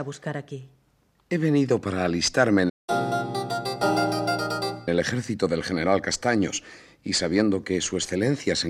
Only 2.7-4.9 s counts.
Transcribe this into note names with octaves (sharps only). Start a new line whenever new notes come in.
C2 A#2 F3 F4
F4
G4
F4 A#4
G4 C5
A#1 A#2 G3 D#4 A#4 D#5
C5 F5
D#5 G5
C5 F5
A#4 D#5
A#4 D#5
G4 C5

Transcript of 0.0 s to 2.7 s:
a buscar aquí? He venido para alistarme en